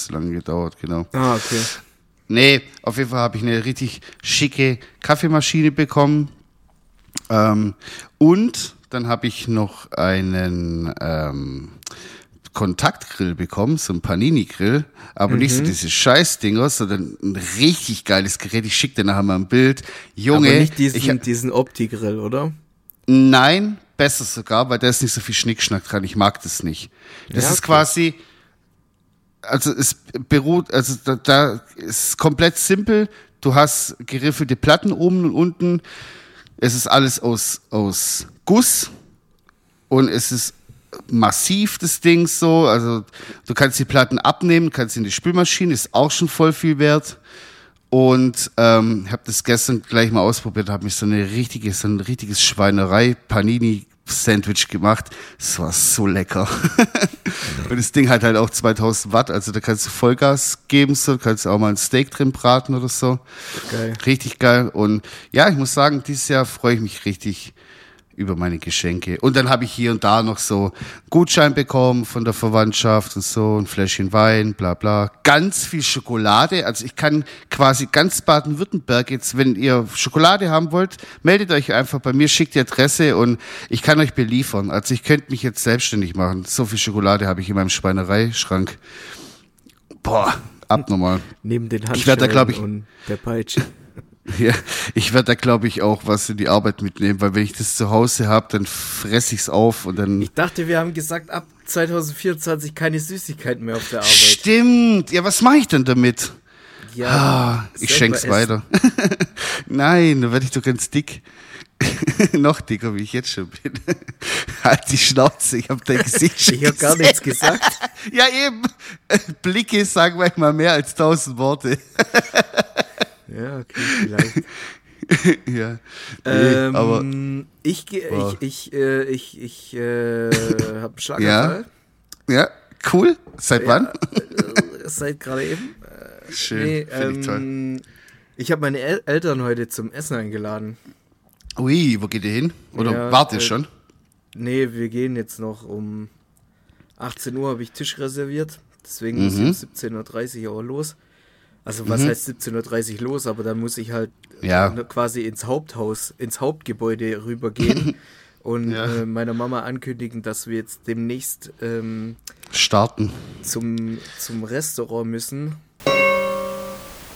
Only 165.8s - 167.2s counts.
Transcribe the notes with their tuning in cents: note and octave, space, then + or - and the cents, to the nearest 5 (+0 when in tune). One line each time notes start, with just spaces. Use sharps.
G3 -15 C#5 -25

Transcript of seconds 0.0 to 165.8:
so lange gedauert, genau. Ah, okay. Nee, auf jeden Fall habe ich eine richtig schicke Kaffeemaschine bekommen. Ähm, und dann habe ich noch einen ähm, Kontaktgrill bekommen, so ein Panini-Grill, aber mhm. nicht so mhm. diese Scheißdinger, sondern ein richtig geiles Gerät. Ich schicke dir nachher mal ein Bild. Junge. Aber nicht diesen, ich, diesen Opti-Grill, oder? Nein, besser sogar, weil da ist nicht so viel Schnickschnack dran. Ich mag das nicht. Das ja, okay. ist quasi, also es beruht, also da, da ist komplett simpel. Du hast geriffelte Platten oben und unten. Es ist alles aus, aus Guss und es ist massiv, das Ding so. Also du kannst die Platten abnehmen, kannst in die Spülmaschine, ist auch schon voll viel wert. und ähm, habe das gestern gleich mal ausprobiert, habe mich so eine richtige, so ein richtiges Schweinerei Panini Sandwich gemacht. Es war so lecker. und das Ding hat halt auch 2000 Watt, also da kannst du Vollgas geben, so kannst du auch mal ein Steak drin braten oder so. Geil. Richtig geil. Und ja, ich muss sagen, dieses Jahr freue ich mich richtig über meine Geschenke. Und dann habe ich hier und da noch so Gutschein bekommen von der Verwandtschaft und so, ein Fläschchen Wein, bla bla. Ganz viel Schokolade. Also ich kann quasi ganz Baden-Württemberg jetzt, wenn ihr Schokolade haben wollt, meldet euch einfach bei mir, schickt die Adresse und ich kann euch beliefern. Also ich könnte mich jetzt selbstständig machen. So viel Schokolade habe ich in meinem Schweinereischrank. Boah, abnormal. Neben den Ich werd da, glaub ich- und der Peitsche. Ja, ich werde da glaube ich auch was in die Arbeit mitnehmen, weil wenn ich das zu Hause habe, dann fress ich's auf und dann Ich dachte, wir haben gesagt, ab 2024 keine Süßigkeiten mehr auf der Arbeit. Stimmt. Ja, was mache ich denn damit? Ja, Ah, ich schenk's essen. weiter. Nein, dann werde ich doch ganz dick. Noch dicker, wie ich jetzt schon bin. halt die Schnauze, ich habe dein Gesicht schon Ich habe gar nichts gesagt. Ja, eben. Blicke sagen manchmal mehr als tausend Worte. Ja, okay, vielleicht. ja. Ähm, aber ich, Boah. ich, ich, äh, ich, ich äh, habe einen Schlaganfall. ja, cool. Seit wann? Äh, seit gerade eben. Schön, Nee, finde ich toll. ähm, ich habe meine El Eltern heute zum Essen eingeladen. Ui, wo geht ihr hin? Oder Ja, wart ihr äh, schon? Nee, wir gehen jetzt noch um 18 Uhr, habe ich Tisch reserviert. Deswegen muss Mhm. ich um 17.30 Uhr auch los. Also was heißt 17.30 Uhr los, aber dann muss ich halt Ja. äh, quasi ins Haupthaus, ins Hauptgebäude rübergehen und Ja. äh, meiner Mama ankündigen, dass wir jetzt demnächst ähm, Starten. zum, zum Restaurant müssen.